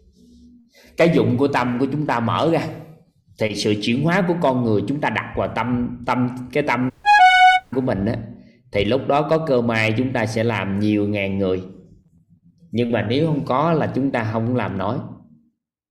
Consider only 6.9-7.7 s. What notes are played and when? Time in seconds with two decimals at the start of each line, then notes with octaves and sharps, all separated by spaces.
7.06 G#5
7.19 F#5